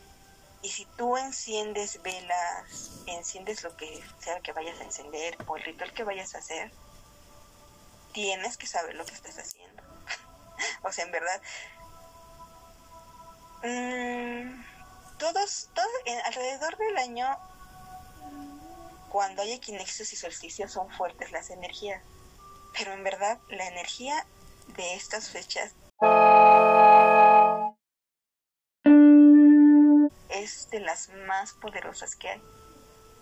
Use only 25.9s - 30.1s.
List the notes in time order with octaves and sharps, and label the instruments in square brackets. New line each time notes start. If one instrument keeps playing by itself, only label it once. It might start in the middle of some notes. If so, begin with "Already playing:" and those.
[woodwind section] F3 A3 D#5 G#5
[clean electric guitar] D4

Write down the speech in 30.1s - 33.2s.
es de las más poderosas que hay